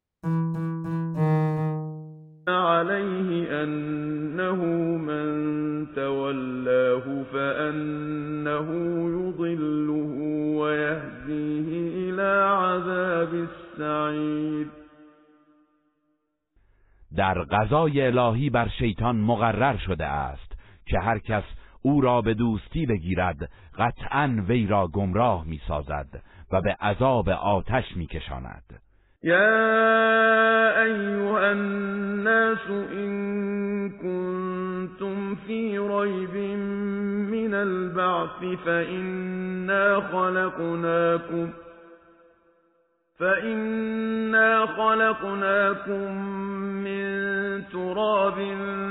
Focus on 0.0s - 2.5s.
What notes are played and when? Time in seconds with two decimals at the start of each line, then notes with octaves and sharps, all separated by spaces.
0.24 E3
0.55 E3
0.85 E3
1.17 D#3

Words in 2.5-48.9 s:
عليه أنه من تولاه فأنه يضله ويهديه إلى عذاب السعير در غذای الهی بر شیطان مقرر شده است که هر کس او را به دوستی بگیرد قطعا وی را گمراه می سازد و به عذاب آتش می کشاند. يا أيها الناس إن كنتم في ريب من البعث فإنا خلقناكم فإنا خلقناكم من تراب